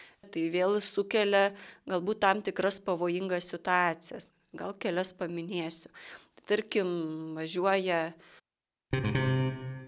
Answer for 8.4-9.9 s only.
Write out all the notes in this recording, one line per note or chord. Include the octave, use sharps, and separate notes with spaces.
C3
G#2
C3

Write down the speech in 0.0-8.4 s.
tai vėl sukelia galbūt tam tikras pavojingas situacijas. Gal kelias paminėsiu. Tarkim, važiuoja